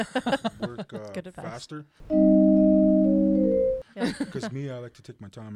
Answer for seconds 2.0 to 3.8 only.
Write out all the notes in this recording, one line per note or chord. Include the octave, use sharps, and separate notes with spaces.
G3 C4 D#4 D#5
D#5
C#5
C5
A#4
C5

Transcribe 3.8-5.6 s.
Yeah. Because me, I like to take my time.